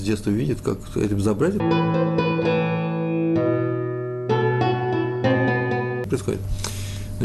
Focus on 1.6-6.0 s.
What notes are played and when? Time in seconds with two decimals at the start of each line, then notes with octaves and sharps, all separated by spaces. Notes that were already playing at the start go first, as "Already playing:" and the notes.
Already playing: A2 E3
1.71 B4
1.94 C5
2.18 B4
2.42 A2 E3
3.36 B2
4.29 B2 A4
4.61 F#4
4.92 E4
5.24 B2 C4
5.47 B3
5.71 B3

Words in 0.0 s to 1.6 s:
с детства видят, как это безобразие